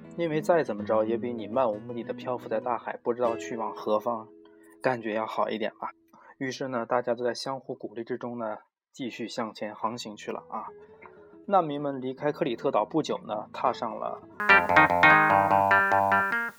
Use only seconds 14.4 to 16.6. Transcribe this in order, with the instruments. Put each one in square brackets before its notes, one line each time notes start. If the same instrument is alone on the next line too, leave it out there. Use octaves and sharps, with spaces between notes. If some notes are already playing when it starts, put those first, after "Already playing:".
Already playing: [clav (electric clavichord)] G#3
F2 G3 G4
F2
D#3 D#4
F2
D#3 D#4
G#3
G2
G2
G3
G2
G3
A#3